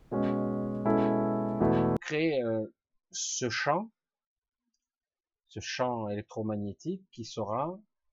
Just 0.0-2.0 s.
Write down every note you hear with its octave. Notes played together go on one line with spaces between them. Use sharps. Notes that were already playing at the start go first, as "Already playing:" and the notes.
B2 G#3 C#4
B2 G#3 C#4 E4 A4
E2 B2 A3 E4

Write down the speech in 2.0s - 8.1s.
créer euh, ce champ, ce champ électromagnétique qui sera